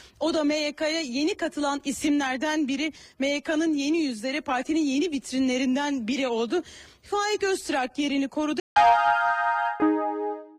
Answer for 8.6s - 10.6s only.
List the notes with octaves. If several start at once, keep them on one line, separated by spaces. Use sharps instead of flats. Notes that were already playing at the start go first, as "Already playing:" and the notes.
F5 G#5 A#5 D#6 F6 G6
D#4 G#4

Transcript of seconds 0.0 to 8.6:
O da MYK'ya yeni katılan isimlerden biri. MYK'nın yeni yüzleri partinin yeni vitrinlerinden biri oldu. Faik Öztürk yerini korudu.